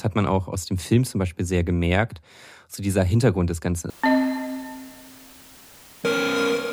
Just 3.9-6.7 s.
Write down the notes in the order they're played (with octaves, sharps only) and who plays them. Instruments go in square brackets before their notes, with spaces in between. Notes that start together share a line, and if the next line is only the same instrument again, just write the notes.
[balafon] C4 D#5
[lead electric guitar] B3 C#4 [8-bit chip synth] A#4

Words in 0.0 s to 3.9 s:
hat man auch aus dem Film zum Beispiel sehr gemerkt. So dieser Hintergrund des Ganzen.